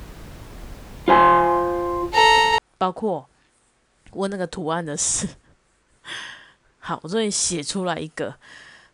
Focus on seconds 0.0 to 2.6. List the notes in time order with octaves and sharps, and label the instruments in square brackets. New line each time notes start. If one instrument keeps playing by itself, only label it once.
[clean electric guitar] F4 C5 G#5
[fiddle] A4 A#5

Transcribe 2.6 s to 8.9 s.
包括。问那个图案的事，好，我终于写出来一个，